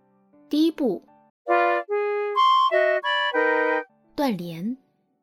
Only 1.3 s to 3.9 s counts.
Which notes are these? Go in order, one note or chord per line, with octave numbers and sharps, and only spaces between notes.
F4 B4 D5 F5
G#4
C6 C#6
F#4 D#5 E5
D5 B5 C#6 G#6
D#4 A#4 B4 G5